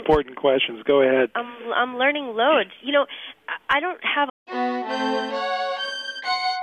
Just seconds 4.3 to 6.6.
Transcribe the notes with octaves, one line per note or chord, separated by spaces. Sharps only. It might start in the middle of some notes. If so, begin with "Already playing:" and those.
B3 F#4
A3 C4 G6
C#5 F#5
G6
F#5 C6 C#7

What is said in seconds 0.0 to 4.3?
important questions. Go ahead. I'm I'm learning loads. You know, I- I don't have